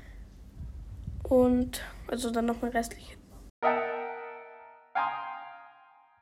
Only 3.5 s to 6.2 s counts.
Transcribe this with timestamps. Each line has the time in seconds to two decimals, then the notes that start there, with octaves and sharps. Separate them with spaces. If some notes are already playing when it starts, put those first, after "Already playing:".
3.62 A#4 D#5 E5 F#5 G5 A5
4.95 F5 G5 G#5 A#5 C6 D#6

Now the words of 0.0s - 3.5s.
Und also dann noch mein restlicher